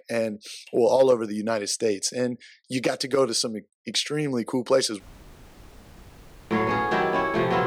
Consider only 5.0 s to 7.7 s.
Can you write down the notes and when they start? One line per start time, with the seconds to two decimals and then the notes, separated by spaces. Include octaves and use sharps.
6.51 A2 F#3 C#5 F5
6.67 B3 C#4 G#4
6.91 D#3 F#3 E4 G4
7.13 C#4 E4 C#5
7.34 C3 F3 A3
7.50 F#3 B3 E4 F4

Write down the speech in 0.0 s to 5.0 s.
And well, all over the United States. And you got to go to some extremely cool places.